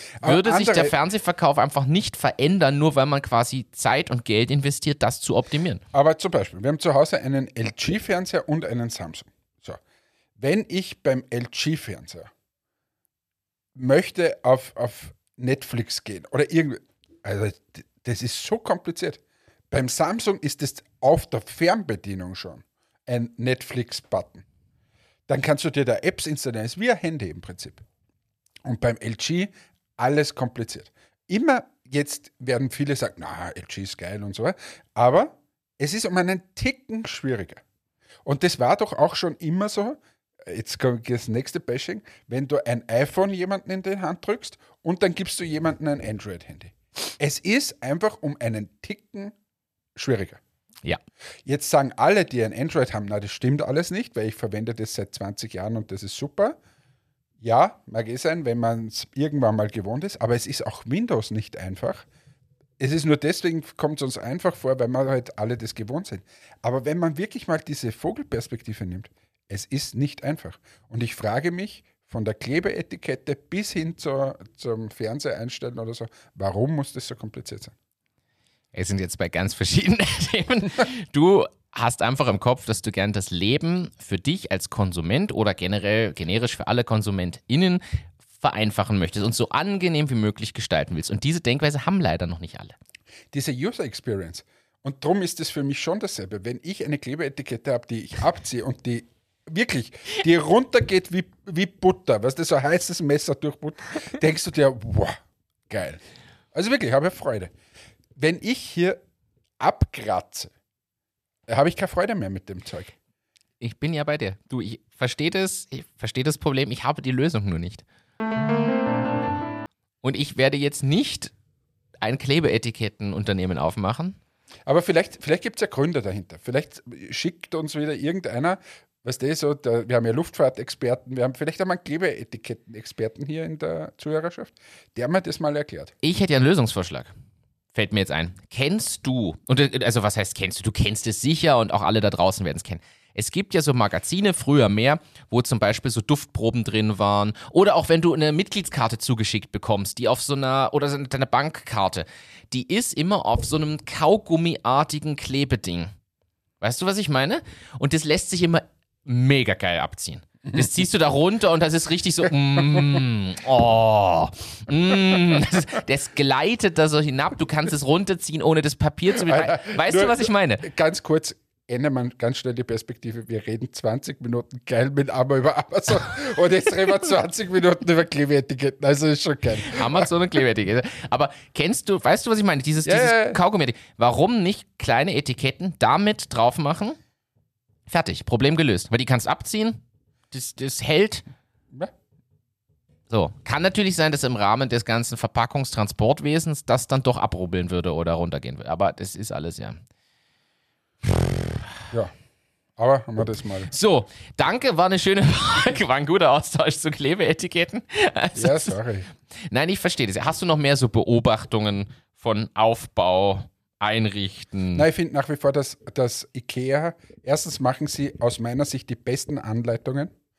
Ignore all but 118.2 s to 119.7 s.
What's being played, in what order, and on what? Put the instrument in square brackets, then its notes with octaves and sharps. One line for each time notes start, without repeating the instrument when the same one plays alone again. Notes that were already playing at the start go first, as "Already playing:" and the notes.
Already playing: [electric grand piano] A3
[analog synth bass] C3 [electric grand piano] A3
[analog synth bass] D3
[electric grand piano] A#3
C4
[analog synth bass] A#2 [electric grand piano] D4
[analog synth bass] A#2 [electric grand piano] D4
[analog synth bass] A2
[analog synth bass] G2 [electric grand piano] D4
[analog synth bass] A2 [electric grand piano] E4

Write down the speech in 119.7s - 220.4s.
Und ich werde jetzt nicht ein Klebeetikettenunternehmen aufmachen. Aber vielleicht, vielleicht gibt es ja Gründe dahinter. Vielleicht schickt uns wieder irgendeiner, weißt du, so, der, wir haben ja Luftfahrtexperten, wir haben vielleicht einmal einen Klebeetikettenexperten hier in der Zuhörerschaft, der mir das mal erklärt. Ich hätte ja einen Lösungsvorschlag. Fällt mir jetzt ein. Kennst du, und äh, also was heißt kennst du? Du kennst es sicher und auch alle da draußen werden es kennen. Es gibt ja so Magazine, früher mehr, wo zum Beispiel so Duftproben drin waren. Oder auch wenn du eine Mitgliedskarte zugeschickt bekommst, die auf so einer, oder so eine Bankkarte, die ist immer auf so einem Kaugummiartigen Klebeding. Weißt du, was ich meine? Und das lässt sich immer mega geil abziehen. Das ziehst du da runter und das ist richtig so, mm, oh, mm, das, das gleitet da so hinab. Du kannst es runterziehen, ohne das Papier zu behalten. Weißt Nur- du, was ich meine? Ganz kurz, ändert man ganz schnell die Perspektive. Wir reden 20 Minuten geil mit Ammer über Amazon und jetzt reden wir 20 Minuten über Klebeetiketten. Also ist schon geil. Amazon und Klebeetikette. Aber kennst du, weißt du, was ich meine? Dieses, Ja, dieses. Kaugummi. Warum nicht kleine Etiketten damit drauf machen? Fertig, Problem gelöst. Weil die kannst abziehen, das, das hält. So, kann natürlich sein, dass im Rahmen des ganzen Verpackungstransportwesens das dann doch abrubbeln würde oder runtergehen würde. Aber das ist alles ja. ja. Aber haben wir das mal. So, danke, war eine schöne Frage, war ein guter Austausch zu Klebeetiketten. Also, Ja, sorry. Nein, ich verstehe das. Hast du noch mehr so Beobachtungen von Aufbau, Einrichten? Nein, ich finde nach wie vor, dass, dass IKEA, erstens machen sie aus meiner Sicht die besten Anleitungen.